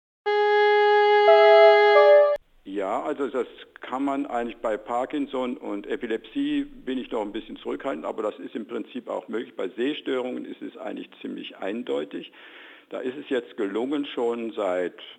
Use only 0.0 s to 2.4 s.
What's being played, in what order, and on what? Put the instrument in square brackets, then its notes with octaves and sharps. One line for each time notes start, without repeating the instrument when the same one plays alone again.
[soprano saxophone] G#4
[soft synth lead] E5
D5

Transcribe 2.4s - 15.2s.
Ja, also das kann man eigentlich bei Parkinson und Epilepsie bin ich noch ein bisschen zurückhaltend, aber das ist im Prinzip auch möglich. Bei Sehstörungen ist es eigentlich ziemlich eindeutig. Da ist es jetzt gelungen, schon seit